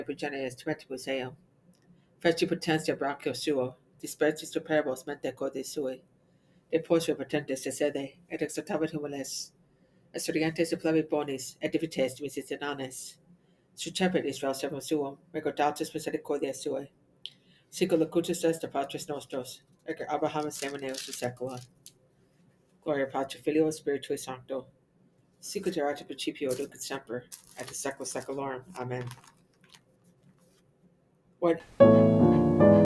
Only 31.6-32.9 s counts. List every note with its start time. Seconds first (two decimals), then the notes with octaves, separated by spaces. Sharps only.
31.80 B1 A2 E3 A3 C#5
32.20 D#2 D3 F3
32.60 G#2 E3 G#3 B3 D5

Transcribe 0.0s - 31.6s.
progenie est tumentibus eum, feci potentia brachio suo, dispersis superbos mente corde sui, de posio potentes de sede, et exaltavit humiles, et sorientes e plebi bonis, et divites misis inanes, Sucepit Israel servum suum, recordatus misericordia suae. Sicut locutus est de Patris nostros, et Abraham semeneus de secula. Gloria Patri Filio Spiritui Sancto. Sicut erat principio duc et semper, et de secula seculorum. Amen. What